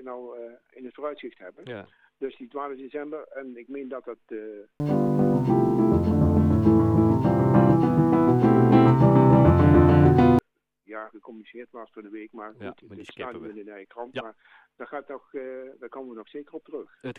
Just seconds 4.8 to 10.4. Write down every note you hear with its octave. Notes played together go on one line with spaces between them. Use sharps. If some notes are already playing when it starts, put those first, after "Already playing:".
Already playing: D3
G3 B3 F4
D3
G3 B3 F4
C3
F3 A3 E4 G4
C3
F3 A3 E4 G4
F2
D3 A3
F2
D3 A3
A2
E3 A3 E4
A2
E3 A3 E4
C3
E3 G3 C4 F4
C3
E3 G3 C4 F4
E3
B3 E4
E3
B3 E4
B2
A3 C4 E4 G4
B2
A3 C4 E4 G4
C3
E3 G3
C3
E3 G3
F2
D3 F3
F2
D3 F3
B2
B3 F4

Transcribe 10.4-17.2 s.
ja, gecommuniceerd was voor de week. Maar goed, maar die staat we. in de krant. Ja. Maar daar, gaat toch, daar komen we nog zeker op terug. Het